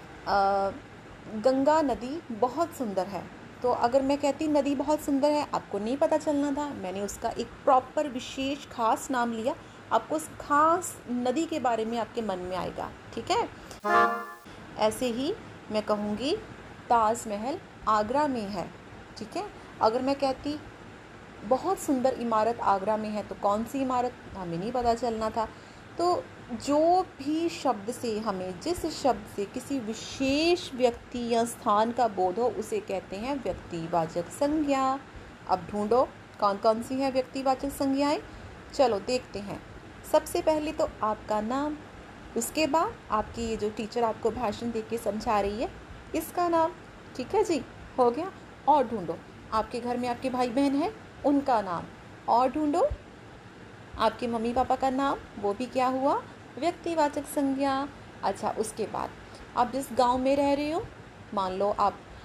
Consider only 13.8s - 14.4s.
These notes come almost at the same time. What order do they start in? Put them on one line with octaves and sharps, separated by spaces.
G#3 F4 A#3